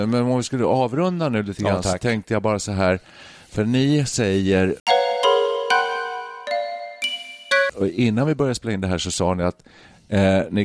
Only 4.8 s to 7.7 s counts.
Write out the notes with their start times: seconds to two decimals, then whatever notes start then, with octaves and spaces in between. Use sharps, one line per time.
4.87 B4 C#5 F5 F#5 A#5
5.23 G#4 A#4 C#5 B5 C6
5.70 F#5 G5 B5 C6 F#6 G6
6.47 D5 F5
7.02 D7 F#7
7.51 C#5 C#6 F#6 G#6 B6 D7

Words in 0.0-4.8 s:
men om vi skulle avrunda nu lite Ja, grann så tack. tänkte jag bara så här, för ni säger,